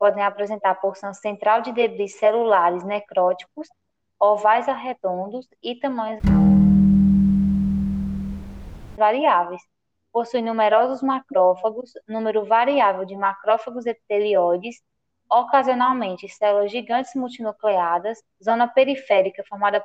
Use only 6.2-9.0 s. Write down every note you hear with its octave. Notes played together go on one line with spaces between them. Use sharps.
D#2 G3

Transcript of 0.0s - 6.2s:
podem apresentar porção central de debris celulares necróticos, ovais a redondos e tamanhos